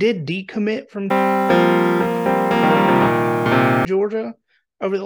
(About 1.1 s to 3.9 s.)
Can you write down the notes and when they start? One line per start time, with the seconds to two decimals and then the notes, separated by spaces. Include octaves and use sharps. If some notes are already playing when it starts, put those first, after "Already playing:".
Already playing: G3 C4
1.49 F3 A#3
2.00 F3 A#3
2.26 G3 C4
2.51 F3 A#3
2.63 D#3 G3
2.70 A#3
2.76 D#3 G3
2.88 C3 F3
3.00 A#2 D#3
3.46 A#2
3.52 C3